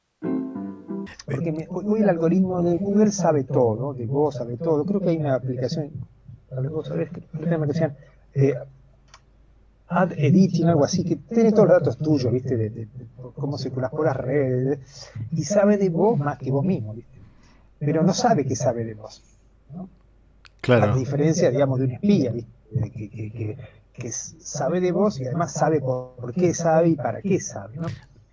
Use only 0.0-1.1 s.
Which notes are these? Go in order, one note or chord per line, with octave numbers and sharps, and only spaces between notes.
D#3 F#3 A3 C4
G2
E3 G3